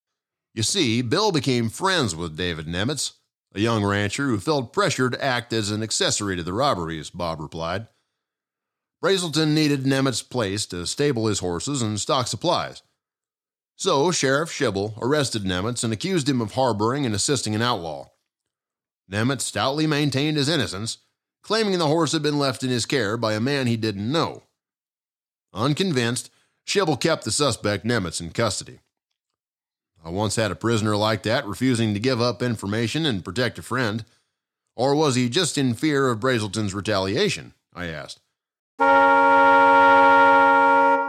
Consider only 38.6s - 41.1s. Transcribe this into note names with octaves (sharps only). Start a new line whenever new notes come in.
C#4 A#4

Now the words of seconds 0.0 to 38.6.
You see, Bill became friends with David Nemitz, a young rancher who felt pressure to act as an accessory to the robberies, Bob replied. Brazelton needed Nemitz's place to stable his horses and stock supplies. So Sheriff Shibell arrested Nemitz and accused him of harboring and assisting an outlaw. Nemitz stoutly maintained his innocence, claiming the horse had been left in his care by a man he didn't know. Unconvinced, Shibell kept the suspect Nemitz in custody. I once had a prisoner like that refusing to give up information and protect a friend. Or was he just in fear of Brazelton's retaliation? I asked.